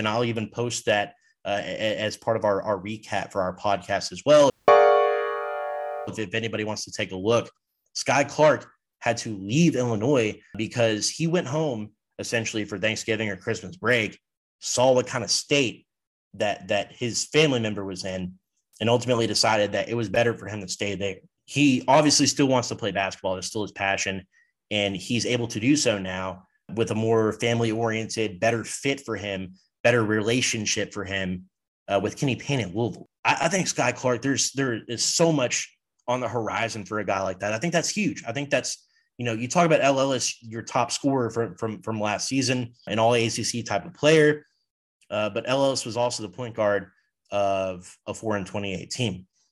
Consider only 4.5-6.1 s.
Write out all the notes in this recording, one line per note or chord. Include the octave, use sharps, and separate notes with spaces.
G#4 A#4 D5 F5 F#5 C#6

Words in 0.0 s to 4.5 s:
And I'll even post that uh, as part of our, our recap for our podcast as well.